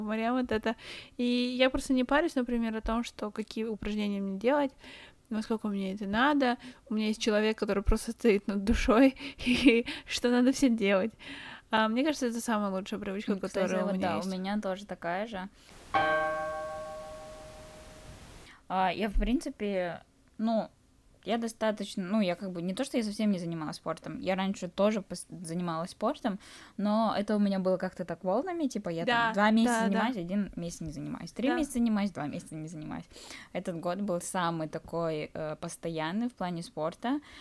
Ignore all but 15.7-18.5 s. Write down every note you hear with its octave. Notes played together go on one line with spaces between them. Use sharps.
D#5 G5 C#6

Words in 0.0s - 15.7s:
Марьям вот это. И я просто не парюсь, например, о том, что какие упражнения мне делать, насколько мне это надо. У меня есть человек, который просто стоит над душой, и что надо все делать. А, мне кажется, это самая лучшая привычка, ну, Кстати, которая у меня да, есть. у меня тоже такая же.